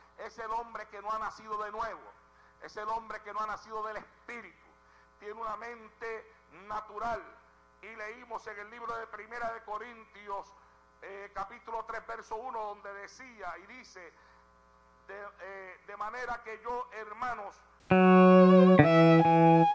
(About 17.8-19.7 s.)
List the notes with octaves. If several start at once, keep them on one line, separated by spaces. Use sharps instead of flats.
F#3
C#5
D3
E3 E5
E3 G#5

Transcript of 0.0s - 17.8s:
es el hombre que no ha nacido de nuevo, es el hombre que no ha nacido del Espíritu, tiene una mente natural. Y leímos en el libro de Primera de Corintios, eh, capítulo 3, verso 1, donde decía y dice, de, eh, de manera que yo, hermanos,